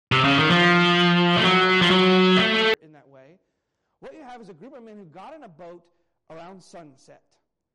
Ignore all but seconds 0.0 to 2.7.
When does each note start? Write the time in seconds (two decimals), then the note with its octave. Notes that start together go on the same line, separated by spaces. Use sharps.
0.12 C3
0.24 C#3
0.38 D#3
0.51 F3
1.36 A3
1.43 F#3
1.81 F3
1.90 F#3
2.37 A3